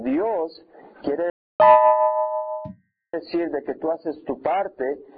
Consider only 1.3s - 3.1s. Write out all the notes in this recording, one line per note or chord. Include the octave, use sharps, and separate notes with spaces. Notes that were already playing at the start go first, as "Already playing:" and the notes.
D#5 A5 B5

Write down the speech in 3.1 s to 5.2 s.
decir de que tú haces tu parte